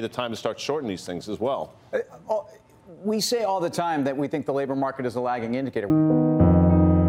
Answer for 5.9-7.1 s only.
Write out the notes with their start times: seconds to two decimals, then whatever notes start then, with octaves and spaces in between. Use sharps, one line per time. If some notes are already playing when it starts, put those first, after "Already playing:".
Already playing: D#3 D#4
6.10 B3
6.39 F2
6.70 D#4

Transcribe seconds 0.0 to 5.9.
the time to start shorting these things as well. Uh, uh, We say all the time that we think the labor market is a lagging indicator.